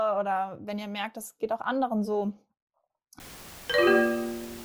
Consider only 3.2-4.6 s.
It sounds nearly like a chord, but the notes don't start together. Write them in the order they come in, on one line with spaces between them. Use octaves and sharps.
B4 D5 F4 G4 A#3